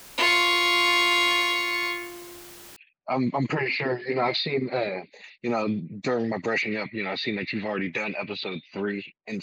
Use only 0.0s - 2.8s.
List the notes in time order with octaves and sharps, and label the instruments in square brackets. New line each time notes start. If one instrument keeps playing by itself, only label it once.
[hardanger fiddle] F4 C#6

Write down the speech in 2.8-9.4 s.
I'm I'm pretty sure, you know, I've seen uh, you know, during my brushing up, you know, I've seen that you've already done episode three and